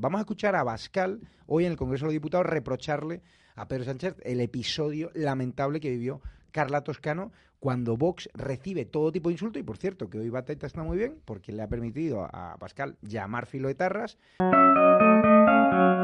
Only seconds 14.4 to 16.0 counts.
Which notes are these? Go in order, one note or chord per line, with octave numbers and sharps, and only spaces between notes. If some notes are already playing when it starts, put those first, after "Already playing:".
Already playing: F#3
C#4 E5
F#3 D#5
A3 D#5
A3 D#5
C#4 F5
F#3